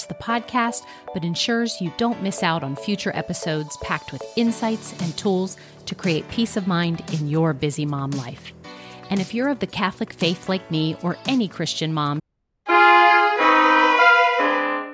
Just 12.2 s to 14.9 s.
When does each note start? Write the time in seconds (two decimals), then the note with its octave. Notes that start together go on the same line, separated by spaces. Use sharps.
12.69 F4 G#4
13.38 C4 C#4 D#4 B4
13.98 F5
14.38 G#3 C4 D4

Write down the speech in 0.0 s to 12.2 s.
the podcast, but ensures you don't miss out on future episodes packed with insights and tools to create peace of mind in your busy mom life. And if you're of the Catholic faith like me or any Christian mom